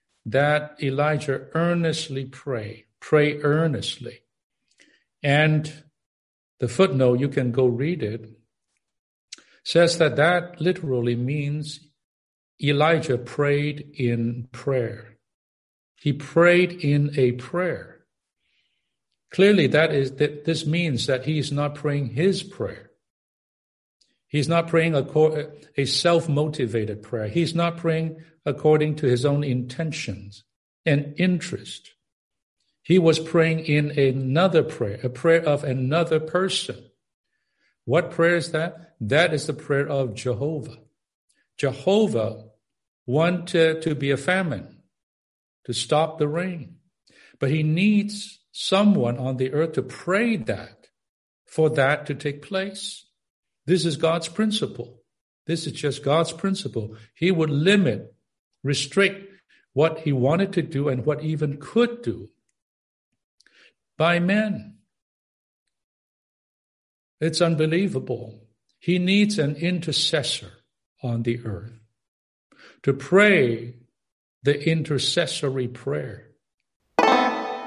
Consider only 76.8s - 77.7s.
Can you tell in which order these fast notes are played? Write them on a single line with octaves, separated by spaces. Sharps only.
B4 A4 C4 B3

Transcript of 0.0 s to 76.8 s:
that Elijah earnestly prayed, pray earnestly. And the footnote, you can go read it, says that that literally means Elijah prayed in prayer. He prayed in a prayer. Clearly, that is that this means that he is not praying his prayer. He's not praying a, a self-motivated prayer. He's not praying according to his own intentions and interest. He was praying in another prayer, a prayer of another person. What prayer is that? That is the prayer of Jehovah. Jehovah wanted to be a famine, to stop the rain. But he needs someone on the earth to pray that, for that to take place. This is God's principle. This is just God's principle. He would limit, restrict what he wanted to do and what even could do by men. It's unbelievable. He needs an intercessor on the earth to pray the intercessory prayer,